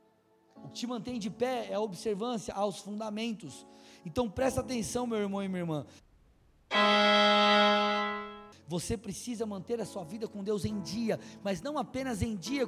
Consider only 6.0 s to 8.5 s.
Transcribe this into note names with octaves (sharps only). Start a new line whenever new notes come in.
G#3 E5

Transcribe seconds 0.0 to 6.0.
O que te mantém de pé é a observância aos fundamentos. Então presta atenção, meu irmão e minha irmã.